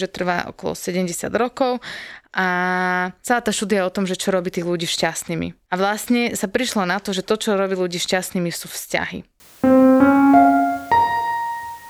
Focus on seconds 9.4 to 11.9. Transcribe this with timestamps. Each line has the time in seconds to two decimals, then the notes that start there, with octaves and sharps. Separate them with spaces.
9.64 C4
10.00 C#4
10.34 F5
10.92 A#5